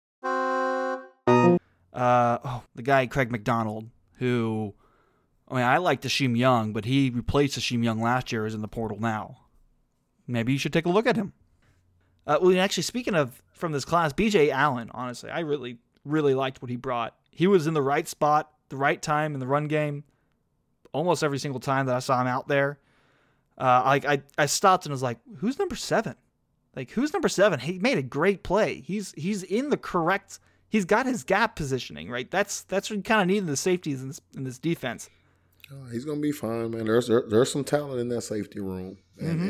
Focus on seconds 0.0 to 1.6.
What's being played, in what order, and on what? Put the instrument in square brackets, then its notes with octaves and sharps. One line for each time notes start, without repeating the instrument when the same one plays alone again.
[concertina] C4 F#4 C5
[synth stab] B2 [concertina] A#5 D#6
[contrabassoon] F3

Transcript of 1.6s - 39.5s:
Uh, oh, the guy Craig McDonald, who, I mean, I like Dashim Young, but he replaced Dashim Young last year, is in the portal now. Maybe you should take a look at him. Uh, well, actually, speaking of from this class, BJ Allen, honestly, I really, really liked what he brought. He was in the right spot, the right time in the run game, almost every single time that I saw him out there. Uh, like I, I stopped and was like, "Who's number seven? Like, who's number seven? He made a great play. He's he's in the correct. He's got his gap positioning right. That's that's what you kind of need in the safeties in this, in this defense. Oh, he's gonna be fine, man. There's there, there's some talent in that safety room, and, Mm-hmm.